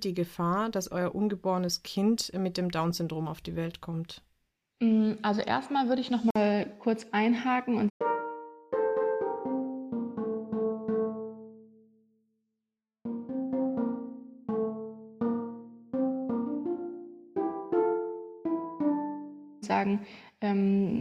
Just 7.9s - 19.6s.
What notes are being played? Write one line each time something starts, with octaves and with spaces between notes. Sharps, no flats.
A#4 D5
A4 C5
A4 C5
G4 A#4
C4
A#3
A3
A3
A3
A#3
C4
C4
A#3
A3
A#3
C4
A#3
D4
F4
E4 G4
F4 A4
E4
D4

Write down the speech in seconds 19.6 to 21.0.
sagen, ähm,